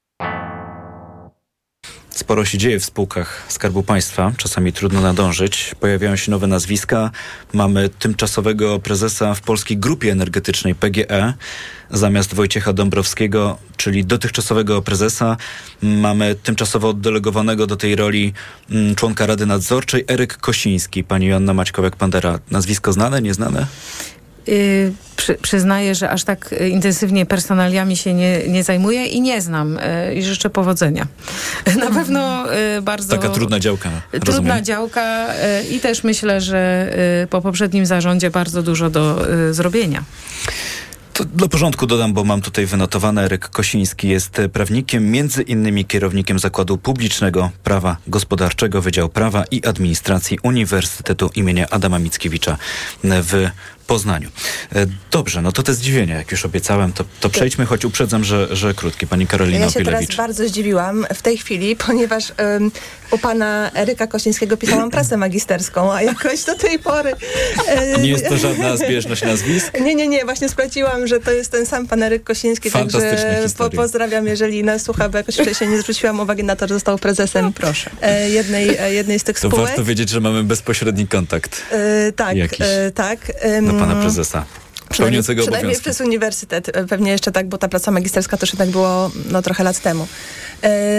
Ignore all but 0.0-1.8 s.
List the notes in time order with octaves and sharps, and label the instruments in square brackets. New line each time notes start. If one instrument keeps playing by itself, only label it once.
[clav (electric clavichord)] F2 G#2 E3 F#3 A3 B3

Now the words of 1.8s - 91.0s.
sporo się dzieje w spółkach Skarbu Państwa. Czasami trudno nadążyć. Pojawiają się nowe nazwiska. Mamy tymczasowego prezesa w Polskiej Grupie Energetycznej PGE. Zamiast Wojciecha Dąbrowskiego, czyli dotychczasowego prezesa, mamy tymczasowo oddelegowanego do tej roli mm, członka Rady Nadzorczej Eryk Kosiński. Pani Joanna Maćkowiak-Pandera. Nazwisko znane, nieznane? Y, przy, przyznaję, że aż tak y, intensywnie personaliami się nie, nie zajmuję i nie znam y, i życzę powodzenia. Na pewno bardzo... Taka trudna działka. Trudna rozumiem. działka i też myślę, że po poprzednim zarządzie bardzo dużo do zrobienia. To dla porządku dodam, bo mam tutaj wynotowane. Eryk Kosiński jest prawnikiem, między innymi kierownikiem Zakładu Publicznego Prawa Gospodarczego Wydział Prawa i Administracji Uniwersytetu imienia Adama Mickiewicza w Poznaniu. E, Dobrze, no to te zdziwienia, jak już obiecałem, to, to przejdźmy, choć uprzedzam, że, że krótkie. Pani Karolina Ja się teraz Opielewicz. bardzo zdziwiłam w tej chwili, ponieważ um, u pana Eryka Kosińskiego pisałam pracę magisterską, a jakoś do tej pory... e, Nie jest to żadna zbieżność nazwisk? Nie, nie, nie, właśnie sprawdziłam, że to jest ten sam pan Eryk Kosiński, Fantastyczne także po, pozdrawiam, jeżeli nas słucha, bo jakoś wcześniej nie zwróciłam uwagi na to, że został prezesem proszę. jednej, e, jednej z tych To spółek. warto wiedzieć, że mamy bezpośredni kontakt E, tak, Jakiś. e, tak. do pana prezesa. Przynajmniej obowiązki. przez uniwersytet. E, Pewnie jeszcze tak, bo ta praca magisterska to już jednak było no, trochę lat temu. E,